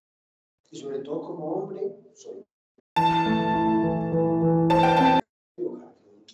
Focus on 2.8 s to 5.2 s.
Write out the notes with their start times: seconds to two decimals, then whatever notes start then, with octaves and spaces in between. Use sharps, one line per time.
2.96 E3 A5
3.26 A3
3.54 E4
3.83 E3
4.12 E3
4.42 E3
4.70 C5 A5
4.83 G5
4.97 C4 A5